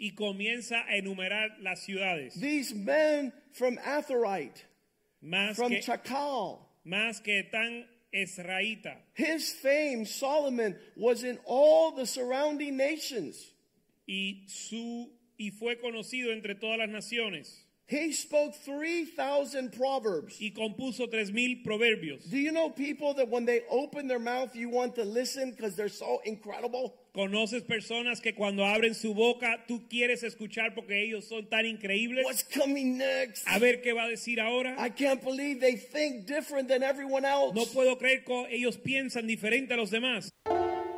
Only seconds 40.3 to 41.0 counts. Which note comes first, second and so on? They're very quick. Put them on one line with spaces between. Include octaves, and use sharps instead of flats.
A4 F4 F#4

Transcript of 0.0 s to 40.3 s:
Y comienza a enumerar las ciudades. These men from Atharite, Más from que, Chakal. más que tan esraíta. His fame, Solomon, was in all the surrounding nations. Y, su, y fue conocido entre todas las naciones. He spoke 3,000 proverbs. Y compuso tres mil proverbios. Do you know people that when they open their mouth, you want to listen because they're so incredible? Conoces personas que cuando abren su boca tú quieres escuchar porque ellos son tan increíbles. What's coming next? A ver qué va a decir ahora. I can't believe they think different than everyone else. No puedo creer que ellos piensan diferente a los demás.